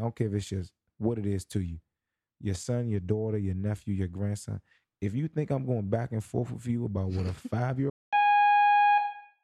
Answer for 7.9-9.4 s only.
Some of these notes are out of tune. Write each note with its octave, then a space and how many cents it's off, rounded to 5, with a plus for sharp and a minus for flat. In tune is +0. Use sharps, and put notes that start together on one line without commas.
G#5 -15